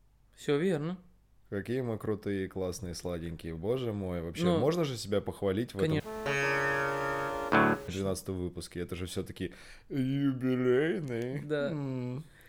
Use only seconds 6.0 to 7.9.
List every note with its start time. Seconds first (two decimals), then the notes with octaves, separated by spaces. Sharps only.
6.05 A3
6.26 C#3
6.42 D4 F4 A#4
7.52 D2 A2 F#3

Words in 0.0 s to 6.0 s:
Все верно. Какие мы крутые, классные, сладенькие. Боже мой, вообще, ну, можно же себя похвалить в конечно.